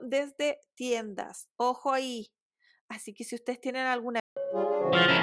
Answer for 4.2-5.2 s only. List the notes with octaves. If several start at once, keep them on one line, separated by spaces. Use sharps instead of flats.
C#5
G3 F4 G#4
D4 G#4
C#3 E3 F#4 C5 E5
F3 E6 F6 A6
A#3 C#4 E4 A#4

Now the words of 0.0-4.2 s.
desde tiendas, ojo ahí. Así que si ustedes tienen alguna